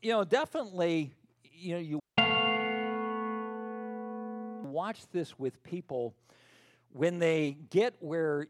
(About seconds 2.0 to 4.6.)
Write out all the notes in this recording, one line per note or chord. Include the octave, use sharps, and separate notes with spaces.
A3 B3 F5